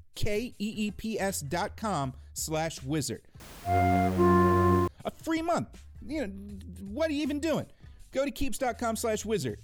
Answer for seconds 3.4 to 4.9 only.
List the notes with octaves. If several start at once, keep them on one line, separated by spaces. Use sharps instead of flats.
F#2 F5
F4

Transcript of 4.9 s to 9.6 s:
A free month. You know, what are you even doing? Go to keeps.com slash wizard.